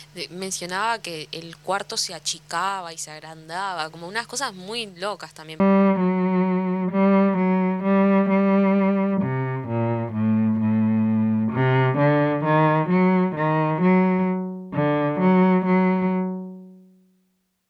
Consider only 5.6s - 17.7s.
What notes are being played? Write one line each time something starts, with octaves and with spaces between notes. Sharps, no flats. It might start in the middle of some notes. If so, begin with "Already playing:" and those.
Already playing: G3
F#3
G3
F#3
G3
G3
C3
A#2
A2
A2
C3
D3
D#3
F#3
D#3
F#3
D3
F#3
F#3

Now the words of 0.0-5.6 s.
mencionaba que el cuarto se achicaba y se agrandaba, como unas cosas muy locas también